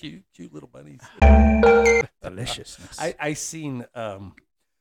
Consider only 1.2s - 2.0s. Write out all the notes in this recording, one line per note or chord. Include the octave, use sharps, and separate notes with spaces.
C#2 A3 G5
A#4 G5
C7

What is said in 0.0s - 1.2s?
cute, cute little bunnies.